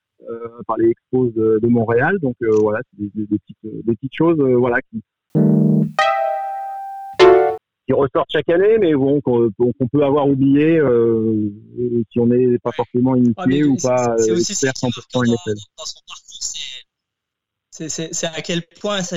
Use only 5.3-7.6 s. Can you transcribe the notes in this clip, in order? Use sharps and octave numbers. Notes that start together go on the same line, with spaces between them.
D#3 G3 A3
D#5 E5 G5
F4 F#4 A4 D5 F5 F#5